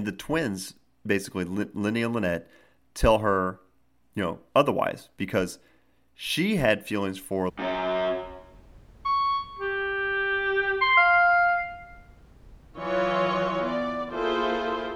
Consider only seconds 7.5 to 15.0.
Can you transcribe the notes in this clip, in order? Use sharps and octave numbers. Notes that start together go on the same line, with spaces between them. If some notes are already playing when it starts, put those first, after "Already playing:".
F#2 C#4
C#6
G4
C6
F5
E3 F#3 F4 C#5 D#5
B3 D5
A#3 E4 F4 G#4 A4 C5